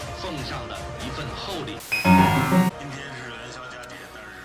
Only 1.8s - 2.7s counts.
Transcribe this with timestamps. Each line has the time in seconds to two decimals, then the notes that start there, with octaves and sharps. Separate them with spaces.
1.92 D#7
2.05 F#2
2.18 G#1
2.35 C3
2.51 F#3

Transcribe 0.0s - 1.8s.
奉上的一份厚礼。